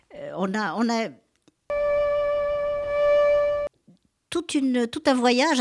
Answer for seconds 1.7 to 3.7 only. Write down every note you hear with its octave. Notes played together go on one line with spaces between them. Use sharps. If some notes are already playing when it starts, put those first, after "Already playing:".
Already playing: D5
D5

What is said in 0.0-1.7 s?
on, a, on a